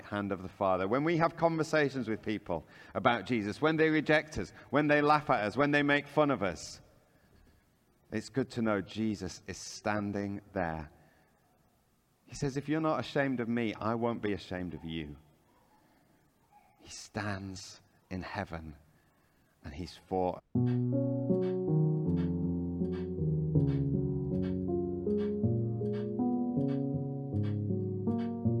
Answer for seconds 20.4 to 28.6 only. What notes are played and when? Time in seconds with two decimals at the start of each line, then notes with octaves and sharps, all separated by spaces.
20.55 B2
20.92 C#4
21.29 F#3
21.67 D#3
22.06 F2
22.43 F2
22.80 F#3
23.18 D#2
23.55 C#2
23.93 F#3
24.31 F#2
24.68 F4
25.06 G#3
25.43 A#2
25.81 G#3
26.19 B3
26.57 C#3
26.94 C#3
27.32 G#2
27.69 F#3
28.07 A#3
28.45 A#2